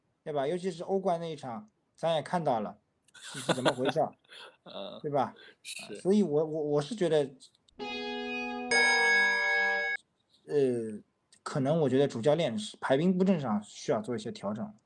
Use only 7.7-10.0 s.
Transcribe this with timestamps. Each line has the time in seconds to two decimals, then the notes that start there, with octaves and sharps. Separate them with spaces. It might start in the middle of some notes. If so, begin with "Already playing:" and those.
7.80 B3 G#4
8.71 A#4 D5 G5 G#6 C#7